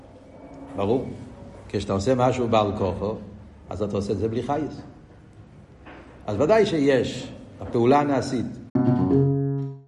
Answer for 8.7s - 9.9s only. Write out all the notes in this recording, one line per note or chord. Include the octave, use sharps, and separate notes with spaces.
B2
B2
F#2
C#3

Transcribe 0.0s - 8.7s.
ברור. כשאתה עושה משהו בעל כוחו, אז אתה עושה את זה בלי חייס. אז ודאי שיש, הפעולה נעשית.